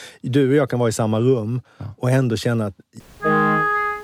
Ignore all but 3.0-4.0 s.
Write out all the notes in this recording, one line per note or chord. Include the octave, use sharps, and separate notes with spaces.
D#3 G#3 G#4